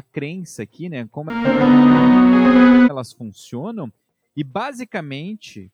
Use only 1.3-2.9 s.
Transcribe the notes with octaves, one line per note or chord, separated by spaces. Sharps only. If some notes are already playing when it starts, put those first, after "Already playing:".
Already playing: A#3
D3 C4
B3
D#4
B3
F#3
B3
F#3
G#4
C4
B3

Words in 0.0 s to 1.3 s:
a crença aqui, né, como